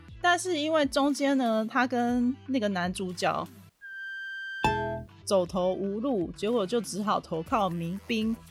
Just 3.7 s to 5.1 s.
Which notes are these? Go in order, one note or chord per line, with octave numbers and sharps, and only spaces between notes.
G6
E1 E4 G#4 A5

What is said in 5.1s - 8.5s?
走投无路，结果就只好投靠民兵。